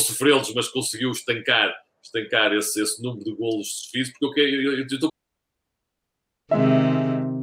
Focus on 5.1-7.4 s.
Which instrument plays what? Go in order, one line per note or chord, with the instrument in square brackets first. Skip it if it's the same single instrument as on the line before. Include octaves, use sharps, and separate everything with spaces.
[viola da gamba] C3 D#3 [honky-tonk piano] G#3 E5